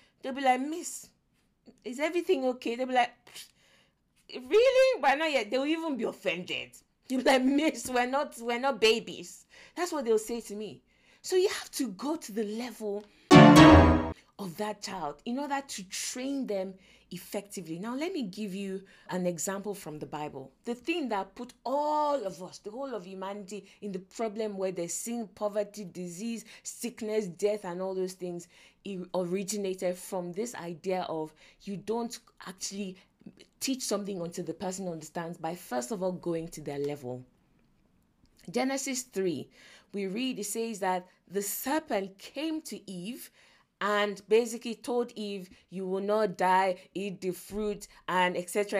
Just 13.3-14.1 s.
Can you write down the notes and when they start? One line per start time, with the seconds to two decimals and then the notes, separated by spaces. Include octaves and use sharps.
13.31 D3 F3 A3 D4 F#4
13.56 G1 D#4 E4 C#5
13.71 E2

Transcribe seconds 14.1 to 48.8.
of that child in order to train them effectively. Now, let me give you an example from the Bible. The thing that put all of us, the whole of humanity, in the problem where there's sin, poverty, disease, sickness, death, and all those things originated from this idea of you don't actually teach something until the person understands by first of all going to their level. Genesis 3, we read it says that the serpent came to Eve and basically told Eve, You will not die, eat the fruit, and etc.